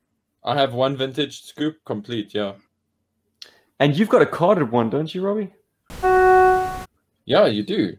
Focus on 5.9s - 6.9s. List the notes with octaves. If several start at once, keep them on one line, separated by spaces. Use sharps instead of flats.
F#4